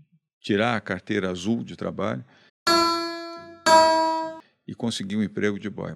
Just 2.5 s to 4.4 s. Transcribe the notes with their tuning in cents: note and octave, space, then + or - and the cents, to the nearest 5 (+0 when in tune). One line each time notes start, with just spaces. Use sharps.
E4 +35
E4 -40